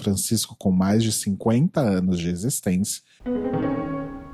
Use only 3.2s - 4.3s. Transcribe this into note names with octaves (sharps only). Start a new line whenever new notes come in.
B3
G#3
C4
D#3
C#4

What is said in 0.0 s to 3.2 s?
Francisco, com mais de 50 anos de existência,